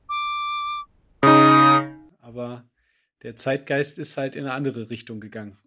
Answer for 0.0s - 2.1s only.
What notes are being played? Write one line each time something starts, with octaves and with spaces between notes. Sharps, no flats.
D6
C#3 D#4 D#6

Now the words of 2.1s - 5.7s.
Aber der Zeitgeist ist halt in eine andere Richtung gegangen.